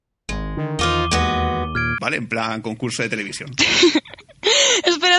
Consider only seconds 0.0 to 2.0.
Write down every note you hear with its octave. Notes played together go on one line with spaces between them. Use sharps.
G#1 G#3
D3 D#3
E2 D#4 F4 C5 D6 D#7 G7
D#2 G#3 B3 F#4
A#2 F6 G#6 D7